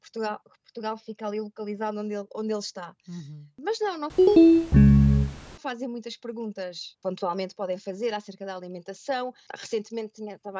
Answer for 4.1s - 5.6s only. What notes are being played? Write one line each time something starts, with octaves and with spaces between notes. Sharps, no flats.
F#4
G#4
E4
C#2 C#3 G#3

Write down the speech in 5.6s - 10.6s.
fazem muitas perguntas. Pontualmente podem fazer acerca da alimentação. Recentemente tinha, estava